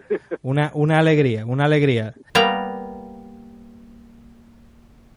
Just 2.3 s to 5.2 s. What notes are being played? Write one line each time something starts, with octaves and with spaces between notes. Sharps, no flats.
G3 A#3 B3 A#5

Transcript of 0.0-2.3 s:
Una, una alegría, una alegría.